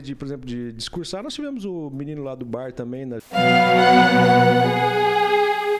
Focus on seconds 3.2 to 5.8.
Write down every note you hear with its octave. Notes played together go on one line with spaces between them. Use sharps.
B2 F#3 B3 F5
F#5
F#5
G#4